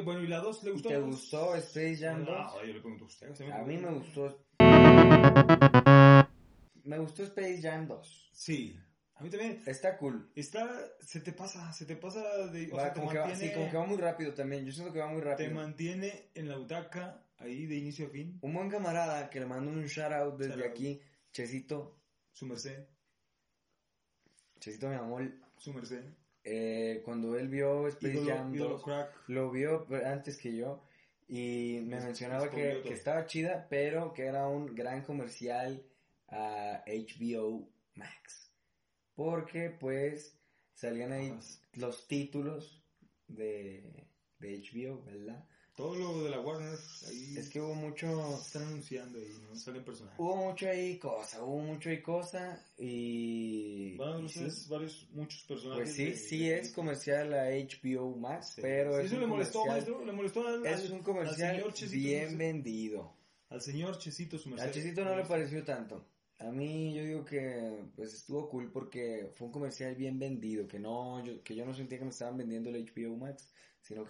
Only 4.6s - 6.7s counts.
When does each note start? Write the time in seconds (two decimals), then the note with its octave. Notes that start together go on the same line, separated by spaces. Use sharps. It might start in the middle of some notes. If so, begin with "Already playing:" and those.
Already playing: E2 B2 F#3 A3
4.72 D#3
4.84 D#3
4.97 E3
5.11 D#3
5.23 C#3
5.36 C#3
5.49 E3
5.61 C#3
5.74 B2
5.86 C#3